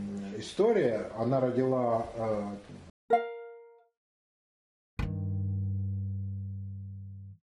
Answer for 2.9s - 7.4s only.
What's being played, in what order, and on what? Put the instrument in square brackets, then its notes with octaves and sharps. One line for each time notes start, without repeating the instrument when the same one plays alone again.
[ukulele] A#4 F5
[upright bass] G2 D#3